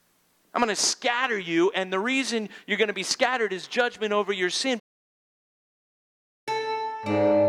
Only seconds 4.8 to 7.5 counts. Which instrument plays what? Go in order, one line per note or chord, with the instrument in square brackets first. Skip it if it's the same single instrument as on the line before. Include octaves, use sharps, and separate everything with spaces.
[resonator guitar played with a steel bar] A4
[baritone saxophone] G#2 [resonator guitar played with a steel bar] D4